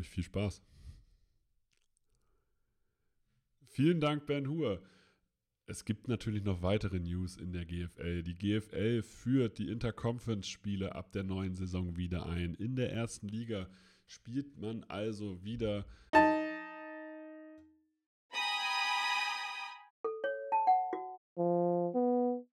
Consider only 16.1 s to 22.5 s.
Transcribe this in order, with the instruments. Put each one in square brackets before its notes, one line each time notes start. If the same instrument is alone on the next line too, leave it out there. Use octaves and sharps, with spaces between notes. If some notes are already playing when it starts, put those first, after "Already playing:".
[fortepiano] D#4 A5
[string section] G5 G#5 A#5 B5 D#6
[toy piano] A4
C#5
A5
F#5
F#4
[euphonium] F3
B3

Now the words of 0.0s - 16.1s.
euch viel Spaß. Vielen Dank, Ben Hur. Es gibt natürlich noch weitere News in der GFL. Die GFL führt die Interconference-Spiele ab der neuen Saison wieder ein. In der ersten Liga spielt man also wieder